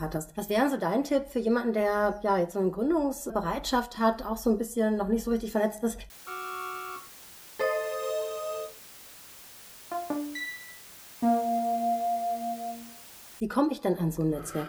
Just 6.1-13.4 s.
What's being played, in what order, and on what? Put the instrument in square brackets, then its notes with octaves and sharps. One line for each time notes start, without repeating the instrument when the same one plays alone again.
[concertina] F#4 C#6 D6 E6 F6
[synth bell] A4 C5 D#5 D#6
[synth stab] F4
D4
B6
[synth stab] A#3 [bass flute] F5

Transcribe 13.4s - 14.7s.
Wie komme ich denn an so ein Netzwerk?